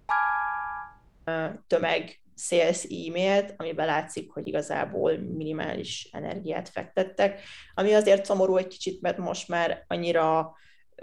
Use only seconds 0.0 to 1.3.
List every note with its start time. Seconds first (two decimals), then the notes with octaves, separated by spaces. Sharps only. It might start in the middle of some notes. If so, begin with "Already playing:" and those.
0.09 G#5 A5 B5 D6 F6 G#6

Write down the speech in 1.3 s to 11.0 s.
tömeg sales e-mailt, amiben látszik, hogy igazából minimális energiát fektettek, ami azért szomorú egy kicsit, mert most már annyira